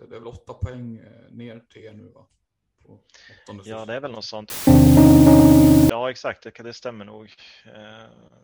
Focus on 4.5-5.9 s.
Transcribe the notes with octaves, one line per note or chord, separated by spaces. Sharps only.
E2 C3 D#3 C4 D4
C#4 D#4
C#4 D#4